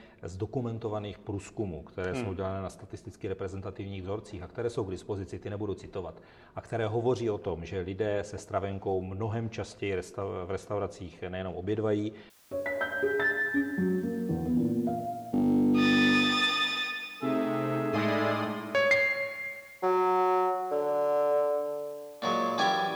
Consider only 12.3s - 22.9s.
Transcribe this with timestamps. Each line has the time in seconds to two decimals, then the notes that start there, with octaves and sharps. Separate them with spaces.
12.51 C#5
12.66 B6
12.81 G6
13.02 G#4
13.20 A6
13.54 C#4
13.78 F#3
14.03 A#3
14.29 E2
14.45 B3
14.57 A#2
14.87 F5
15.33 G1
15.77 D#6 A6
17.22 C3 A3 D#4 G#4 E5
17.93 A2 G#3 D5 C6 D#6
18.75 C#5
18.91 C7
19.83 F#3
20.71 D3
22.22 A#2 F#3 G#3
22.58 F#2 E3 G3 G4 E5 G#5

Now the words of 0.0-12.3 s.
zdokumentovaných průzkumů, které hmm. jsou dělané na statisticky reprezentativních vzorcích a které jsou k dispozici, ty nebudu citovat, a které hovoří o tom, že lidé se stravenkou mnohem častěji v restauracích nejenom obědvají,